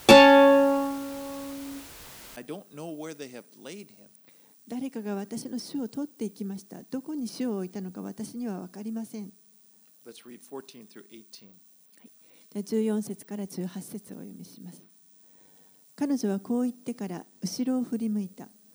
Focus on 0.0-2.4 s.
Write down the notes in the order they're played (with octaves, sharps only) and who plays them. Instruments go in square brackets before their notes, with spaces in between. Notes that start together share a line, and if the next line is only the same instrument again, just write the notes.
[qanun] C#4 C#5 A5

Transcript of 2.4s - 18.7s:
誰かが私の死を取っていきましたどこに死を置いたのか私には分かりません Let's read 14 through 18. では14節から18節をお読みします。彼女はこう言ってから後ろを振り向いた。